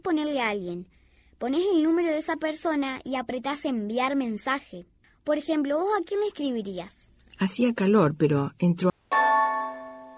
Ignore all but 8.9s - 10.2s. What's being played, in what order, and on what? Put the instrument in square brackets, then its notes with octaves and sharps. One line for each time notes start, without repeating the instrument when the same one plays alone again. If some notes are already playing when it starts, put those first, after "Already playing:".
[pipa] C3 A5 C#6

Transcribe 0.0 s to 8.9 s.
ponerle a alguien. Ponés el número de esa persona y apretás enviar mensaje. Por ejemplo, ¿vos a quién le escribirías? Hacía calor, pero entró